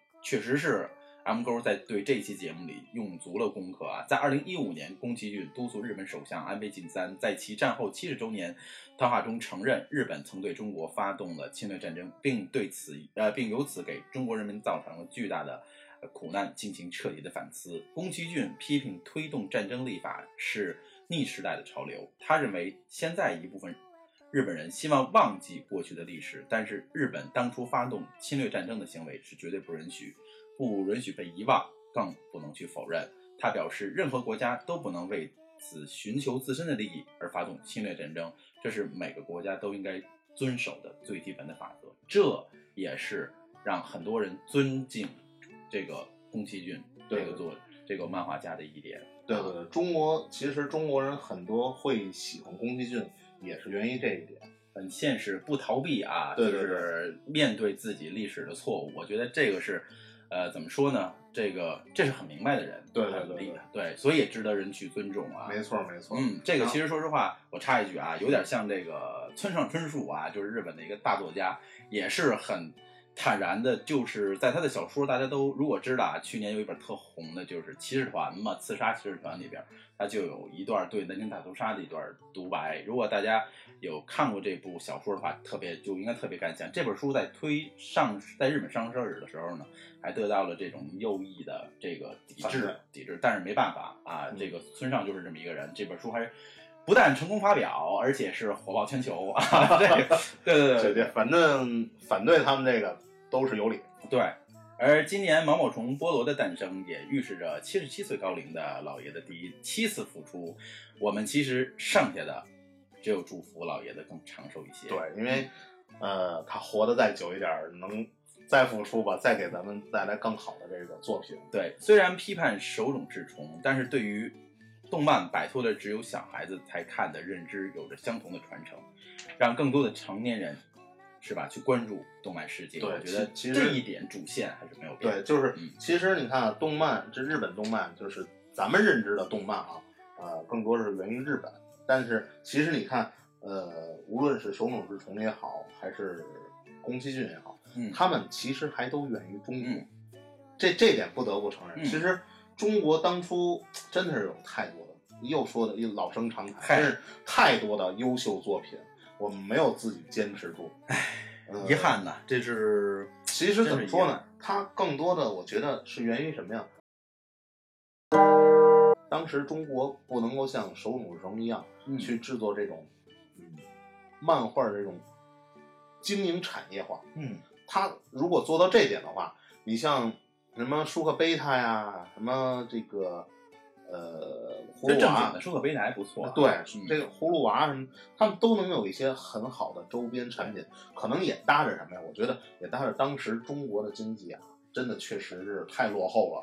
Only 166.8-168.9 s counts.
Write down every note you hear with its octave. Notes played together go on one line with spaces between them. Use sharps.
D#3 G3